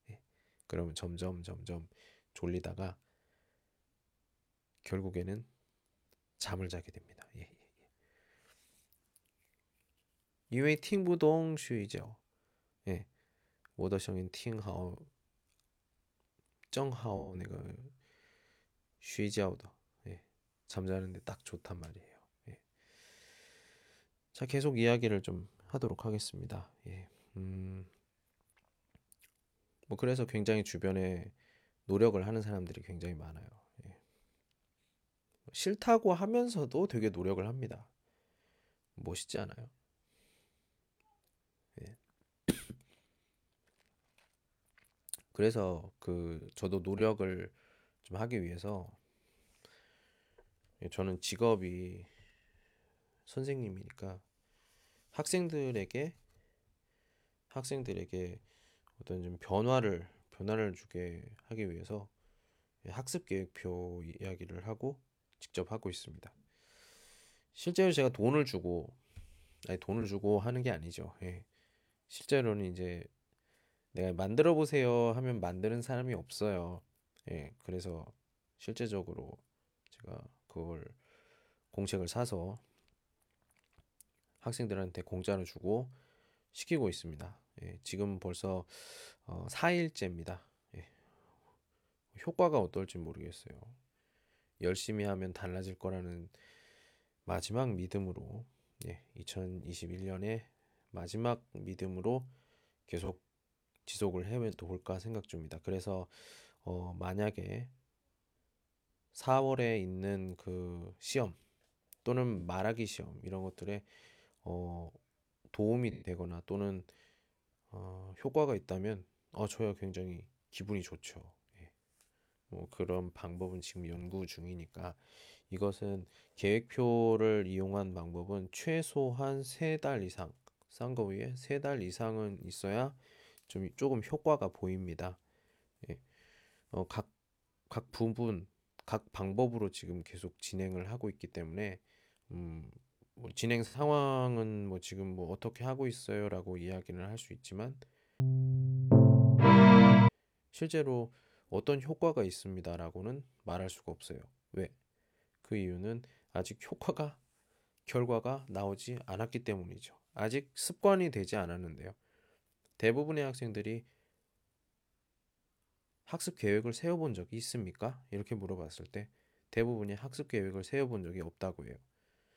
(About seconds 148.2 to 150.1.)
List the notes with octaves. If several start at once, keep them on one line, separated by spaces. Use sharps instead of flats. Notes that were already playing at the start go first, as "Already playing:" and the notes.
Already playing: C3
A2 C3
G3 A#3 E4
A#2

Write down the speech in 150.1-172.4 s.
실제로 어떤 효과가 있습니다라고는 말할 수가 없어요. 왜? 그 이유는 아직 효과가 결과가 나오지 않았기 때문이죠. 아직 습관이 되지 않았는데요. 대부분의 학생들이 학습 계획을 세워본 적이 있습니까? 이렇게 물어봤을 때 대부분이 학습 계획을 세워본 적이 없다고 해요.